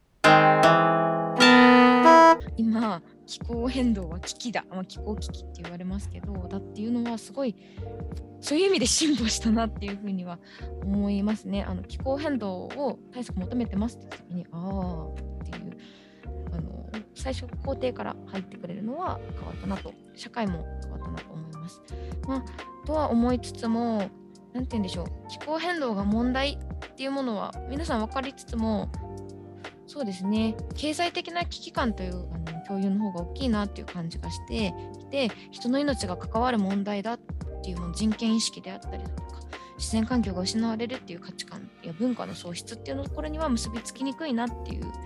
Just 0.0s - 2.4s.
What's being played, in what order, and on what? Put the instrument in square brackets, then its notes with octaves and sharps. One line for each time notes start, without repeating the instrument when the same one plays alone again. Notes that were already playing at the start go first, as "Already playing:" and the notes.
[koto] D#3 G#3 C4
E3
[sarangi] B3 [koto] A#4 A5
[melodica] E4